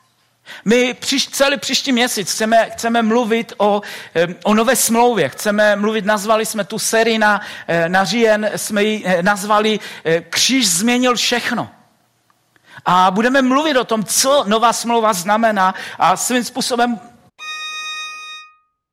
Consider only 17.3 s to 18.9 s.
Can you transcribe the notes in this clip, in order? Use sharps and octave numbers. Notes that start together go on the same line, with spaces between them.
D#6 A#6